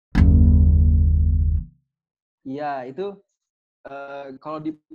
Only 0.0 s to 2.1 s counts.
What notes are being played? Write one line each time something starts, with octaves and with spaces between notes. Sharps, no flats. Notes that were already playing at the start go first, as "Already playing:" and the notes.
F#1 D#2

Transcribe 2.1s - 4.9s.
Iya, itu eh, kalau di